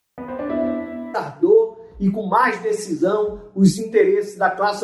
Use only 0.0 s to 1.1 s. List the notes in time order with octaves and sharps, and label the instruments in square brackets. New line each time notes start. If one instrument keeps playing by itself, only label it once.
[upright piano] B3
C4
D4
[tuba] B3 [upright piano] E4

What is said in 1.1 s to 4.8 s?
ardor e com mais decisão os interesses da classe